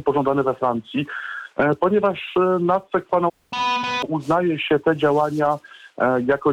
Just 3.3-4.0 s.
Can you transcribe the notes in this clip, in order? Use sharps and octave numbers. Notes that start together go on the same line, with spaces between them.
B3
B3